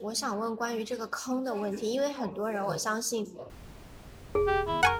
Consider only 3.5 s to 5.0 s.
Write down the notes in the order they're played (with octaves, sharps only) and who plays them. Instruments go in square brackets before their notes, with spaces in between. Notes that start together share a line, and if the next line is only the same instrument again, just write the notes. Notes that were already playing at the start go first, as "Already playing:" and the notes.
[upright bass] E1 [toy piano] G#4
[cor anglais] G4
[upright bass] D#3 B3 [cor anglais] E4
[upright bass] F2 [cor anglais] A#4 [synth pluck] F#5 G#5 C#6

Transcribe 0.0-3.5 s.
我想问关于这个坑的问题，因为很多人，我相信